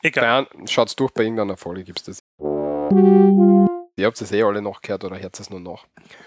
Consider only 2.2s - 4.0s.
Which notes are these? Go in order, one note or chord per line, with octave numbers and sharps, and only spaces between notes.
D2
G3 F#4 G4
F4